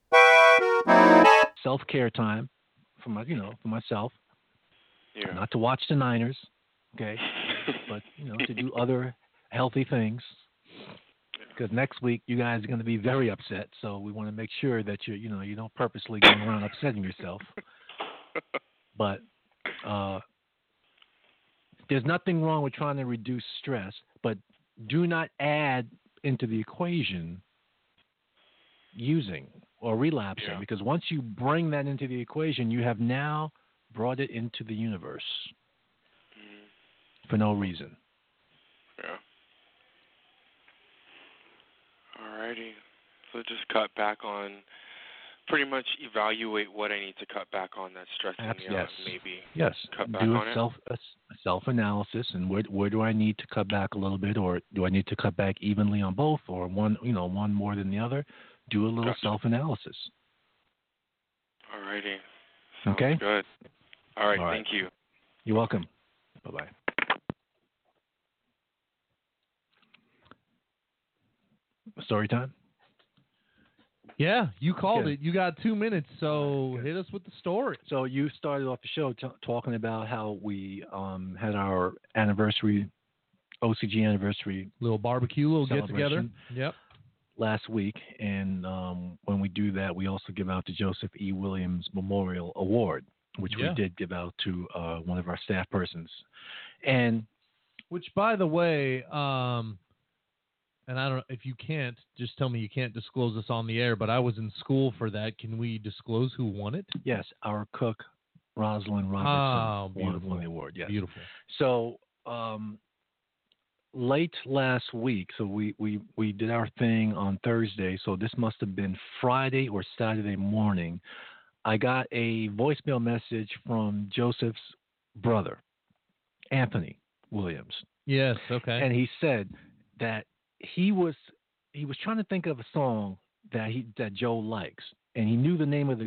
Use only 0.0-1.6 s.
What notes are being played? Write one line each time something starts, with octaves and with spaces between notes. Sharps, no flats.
B4 E5 G5 C#6
F#4 A#4
F#3 A#3 C4 D#4 E4
A4 C#5 D#5 G#5 A5 B5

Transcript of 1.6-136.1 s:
self care time for my, you know, for myself. Yeah. Not to watch the Niners, okay, but you know, to do other healthy things. Because next week you guys are going to be very upset, so we want to make sure that you, you know, you don't purposely go around upsetting yourself. But uh, there's nothing wrong with trying to reduce stress, but do not add into the equation using or relapsing, Yeah. because once you bring that into the equation, you have now brought it into the universe for no reason. Yeah. Alrighty. So just cut back on, pretty much evaluate what I need to cut back on that's stressing Abs- me yes. out. and Maybe Yes, cut back do on a it. self a self analysis, and where where do I need to cut back a little bit, or do I need to cut back evenly on both, or one you know one more than the other? Do a little Gotcha. self analysis. Alrighty. Sounds Okay. good. All right. All right. Thank you. You're welcome. Bye bye. Story time. Yeah, you called Okay. it. You got two minutes, so hit us with the story. So you started off the show t- talking about how we um, had our anniversary, OCG anniversary Little barbecue, little get together. Yep. last week, and um, when we do that, we also give out the Joseph E. Williams Memorial Award, which Yeah. we did give out to uh, one of our staff persons. And Which, by the way, um, and I don't if you can't, just tell me you can't disclose this on the air. But I was in school for that. Can we disclose who won it? yes, our cook, Rosalind Oh, Robertson, won, beautiful. won the award. Yes. Beautiful. So um, late last week, so we, we, we did our thing on Thursday. So this must have been Friday or Saturday morning. I got a voicemail message from Joseph's brother, Anthony Williams, Yes. Okay. and he said that he was he was trying to think of a song that he that Joe likes, and he knew the name of the